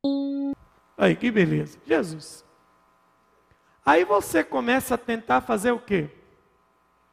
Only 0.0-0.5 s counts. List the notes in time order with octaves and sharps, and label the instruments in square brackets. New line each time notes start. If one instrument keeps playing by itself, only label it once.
[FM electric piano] C#4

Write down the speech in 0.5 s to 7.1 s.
Aí, que beleza. Jesus. Aí você começa a tentar fazer o quê?